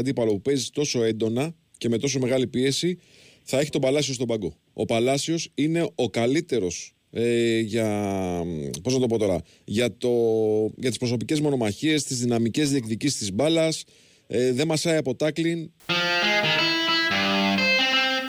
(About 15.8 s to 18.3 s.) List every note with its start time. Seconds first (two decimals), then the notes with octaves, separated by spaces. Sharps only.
15.90 F3
16.22 G#3
16.44 D#3
16.59 E4
16.89 E4
17.11 G2
17.58 C5
17.79 C4
17.93 C4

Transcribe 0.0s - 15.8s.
αντίπαλο που παίζεις τόσο έντονα και με τόσο μεγάλη πίεση θα έχει τον Παλάσιος στον παγκό. Ο Παλάσιος είναι ο καλύτερος ε, για. Πώς να το πω τώρα. Για, το, για τις προσωπικές μονομαχίες, τις δυναμικές διεκδικήσεις της μπάλας. Ε, δεν μασάει από τάκλιν.